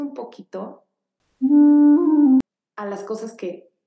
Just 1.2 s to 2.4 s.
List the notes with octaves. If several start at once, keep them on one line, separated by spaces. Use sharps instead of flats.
C4
D4
F4
D#4
D4
C4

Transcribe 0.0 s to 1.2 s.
un poquito